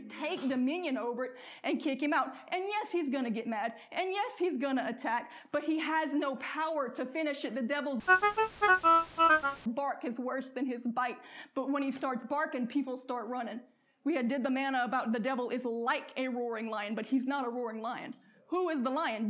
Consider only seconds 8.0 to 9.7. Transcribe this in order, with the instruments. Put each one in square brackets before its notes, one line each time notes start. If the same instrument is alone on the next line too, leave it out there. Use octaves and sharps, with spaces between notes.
[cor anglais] F#4
G#4
A4
G#4
F#4
E4
E4
D#4
C#4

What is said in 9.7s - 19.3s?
bark is worse than his bite. But when he starts barking, people start running. We had did the manna about the devil is like a roaring lion, but he's not a roaring lion. Who is the lion?